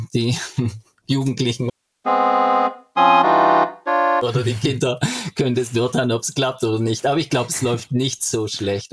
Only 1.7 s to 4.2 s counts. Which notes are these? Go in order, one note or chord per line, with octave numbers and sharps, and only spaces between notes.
G#3 B3 C4 G#4
F3 C4 C#4 G#5 C6 D#6
E3 G3 D4 D#4 F4 F#4
D4 F4 C#5